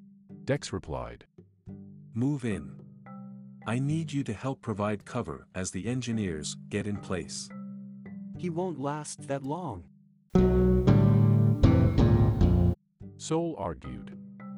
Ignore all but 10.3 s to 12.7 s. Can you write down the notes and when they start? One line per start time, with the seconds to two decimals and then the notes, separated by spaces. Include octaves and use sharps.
10.35 B1 F#3
10.87 A2 D3 G3
11.63 F2 A2 C3 E3
11.98 G#1 C#2 A#2
12.41 A#1 F2